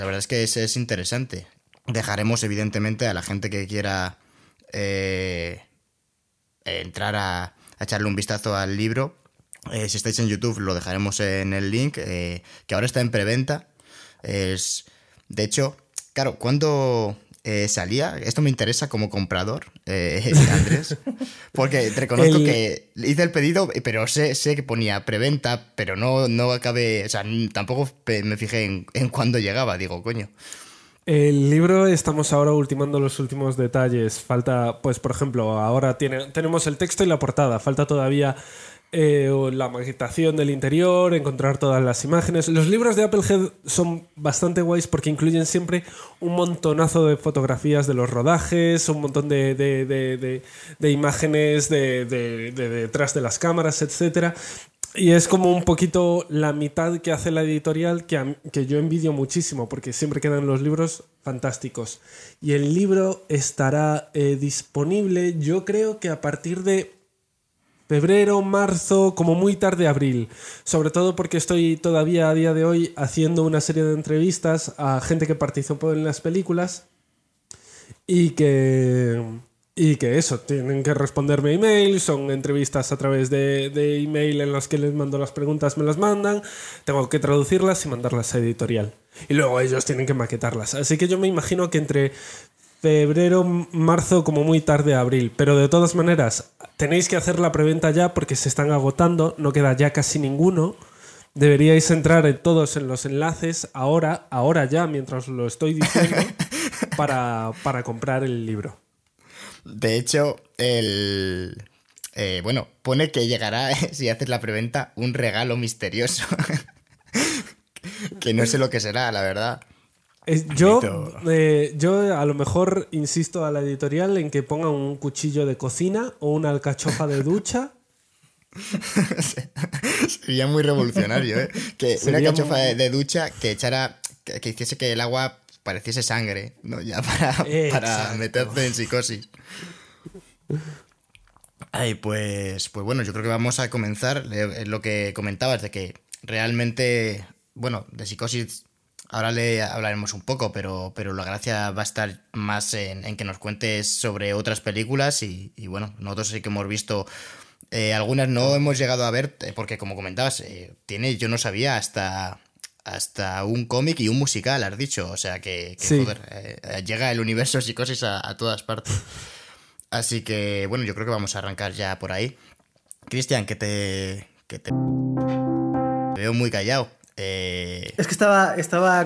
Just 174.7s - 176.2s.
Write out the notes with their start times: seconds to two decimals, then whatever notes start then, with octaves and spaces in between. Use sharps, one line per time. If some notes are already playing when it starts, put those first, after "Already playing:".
Already playing: C3 E3 D4
174.88 C3
175.17 C4
175.46 E4
175.74 C4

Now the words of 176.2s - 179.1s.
veo muy callado. Eh, Es que estaba, estaba